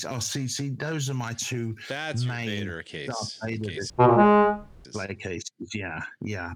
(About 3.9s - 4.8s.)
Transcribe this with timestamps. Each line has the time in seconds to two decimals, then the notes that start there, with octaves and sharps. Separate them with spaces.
3.99 B2
4.08 A#2
4.17 G#3